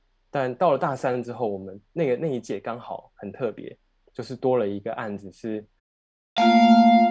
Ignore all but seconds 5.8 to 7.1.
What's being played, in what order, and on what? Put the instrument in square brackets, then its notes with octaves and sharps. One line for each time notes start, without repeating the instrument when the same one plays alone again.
[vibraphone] A3 A#3 F4 [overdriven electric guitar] F5